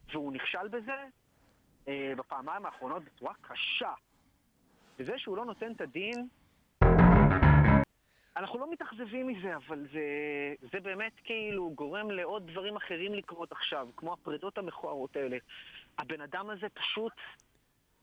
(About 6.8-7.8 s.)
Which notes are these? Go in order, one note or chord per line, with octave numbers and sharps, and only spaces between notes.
E1
F1 A#1 F2
G1 C#2
F#2
D2 G2 C3
C#2 A2